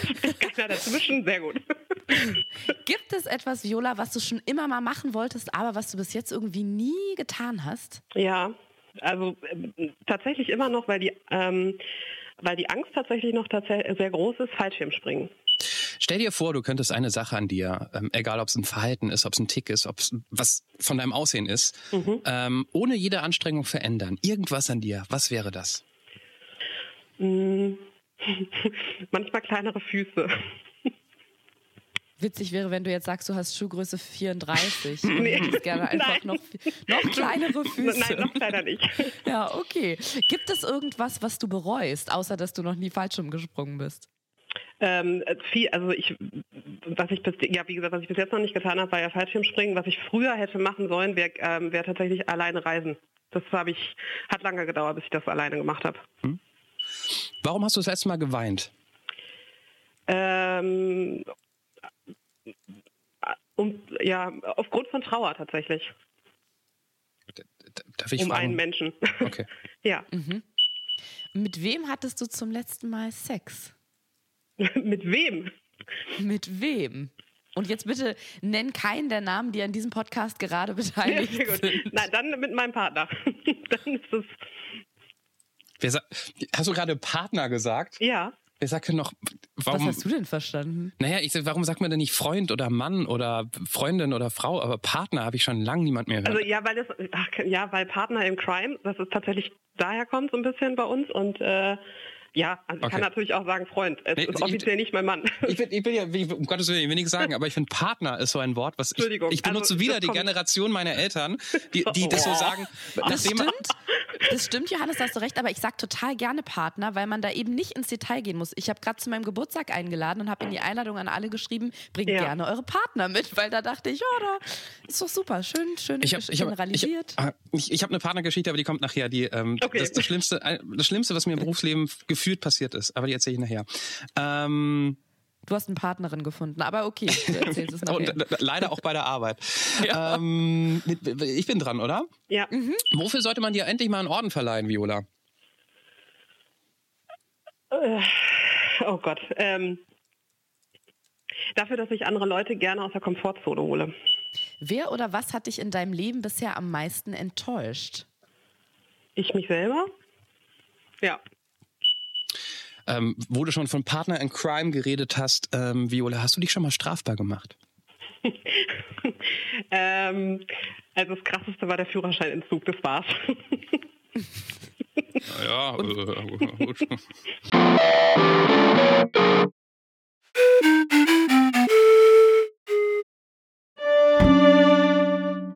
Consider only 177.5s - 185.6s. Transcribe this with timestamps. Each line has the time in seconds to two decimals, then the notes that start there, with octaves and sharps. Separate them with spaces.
177.54 F3 A3 B3 F4
177.77 B4 D5 E5
178.16 D3 E3 G4
178.48 G#3 A3 C#4 D4 F4 A4
178.74 B2 D#3 F3 A#3 B3 C#5
179.16 D3 F#3 G#4 A#4
180.36 B4
180.62 D#4
180.91 D4
181.07 E4
181.29 C4
181.53 B3
181.69 A4
182.68 G#4
183.82 D4 D5
184.20 F#3 C#4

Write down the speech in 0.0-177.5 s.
Keiner dazwischen, sehr gut. Gibt es etwas, Viola, was du schon immer mal machen wolltest, aber was du bis jetzt irgendwie nie getan hast? Ja, also ähm, tatsächlich immer noch, weil die, ähm, weil die Angst tatsächlich noch tatsächlich sehr groß ist, Fallschirmspringen. Stell dir vor, du könntest eine Sache an dir, ähm, egal ob es ein Verhalten ist, ob es ein Tick ist, ob es was von deinem Aussehen ist, ähm, ohne jede Anstrengung verändern. Irgendwas an dir. Was wäre das? Manchmal kleinere Füße. Witzig wäre, wenn du jetzt sagst, du hast Schuhgröße 34 und Nee. hättest gerne einfach Nein. noch, noch kleinere Füße. Nein, noch kleiner nicht. Ja, okay. Gibt es irgendwas, was du bereust, außer dass du noch nie Fallschirm gesprungen bist? Ähm, viel, also ich, was ich bis, ja wie gesagt, was ich bis jetzt noch nicht getan habe, war ja Fallschirmspringen. Was ich früher hätte machen sollen, wäre ähm, wär tatsächlich alleine reisen. Das habe ich, hat lange gedauert, bis ich das alleine gemacht habe. Warum hast du das letzte Mal geweint? Ähm, um, ja, aufgrund von Trauer tatsächlich. Darf ich um fragen? einen Menschen. Okay. ja. Mit wem hattest du zum letzten Mal Sex? Mit wem? Mit wem? Und jetzt bitte nenn keinen der Namen, die an diesem Podcast gerade Ja, beteiligt sehr gut. sind. Nein, dann mit meinem Partner. dann ist es, Wer hast du gerade Partner gesagt? ja. Wer sagt denn noch, Was warum? hast du denn verstanden? Naja, ich sag, warum sagt man denn nicht Freund oder Mann oder Freundin oder Frau, aber Partner habe ich schon lange niemand mehr gehört. Also ja, weil das, ach, ja, weil Partner im Crime, das ist tatsächlich daher kommt so ein bisschen bei uns und äh, ja, also ich Okay. kann natürlich auch sagen Freund. Es Nee, ist ich- offiziell nicht mein Mann. Ich will, ich will ja, um Gottes Willen, ich will nichts sagen, aber ich finde Partner ist so ein Wort, was ich, ich benutze also, wieder die Generation meiner Eltern, die, die das so Oh. sagen. Das nachdem- stimmt. Das stimmt, Johannes, da hast du recht, aber ich sag total gerne Partner, weil man da eben nicht ins Detail gehen muss. Ich habe gerade zu meinem Geburtstag eingeladen und habe in die Einladung an alle geschrieben, bringt Ja. gerne eure Partner mit, weil da dachte ich, ja, da ist doch super, schön, schön Ich habe ich hab, ich, generalisiert. ah, ich, ich hab eine Partnergeschichte, aber die kommt nachher. Die, ähm, Okay. das, das, Schlimmste, äh, das Schlimmste, was mir im Berufsleben gefühlt passiert ist. Aber die erzähle ich nachher. Ähm, Du hast eine Partnerin gefunden, aber okay, du erzählst es äh, leider auch bei der Arbeit. Ähm, mit- ich bin dran, oder? ja. Wofür sollte man dir endlich mal einen Orden verleihen, Viola? Oh Gott. Ähm, dafür, dass ich andere Leute gerne aus der Komfortzone hole. Wer oder was hat dich in deinem Leben bisher am meisten enttäuscht? Ich mich selber? Ja. Ähm, wo du schon von Partner in Crime geredet hast, ähm, Viola, hast du dich schon mal strafbar gemacht? Ähm, also das krasseste war der Führerscheinentzug, das war's. Ja, äh, gut.